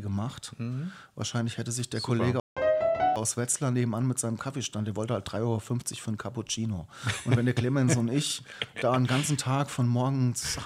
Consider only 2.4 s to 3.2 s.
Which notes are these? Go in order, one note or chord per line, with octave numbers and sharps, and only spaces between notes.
C5
D#5
E5
E5
F#5